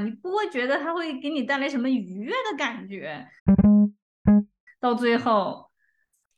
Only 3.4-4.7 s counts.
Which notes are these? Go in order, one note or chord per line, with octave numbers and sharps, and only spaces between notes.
G3
G3
G#3
G#3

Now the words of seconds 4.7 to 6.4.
到最后，